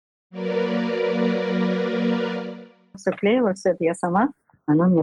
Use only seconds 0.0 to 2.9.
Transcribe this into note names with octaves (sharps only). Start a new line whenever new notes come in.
F#3 A#3 A#4 B4 D5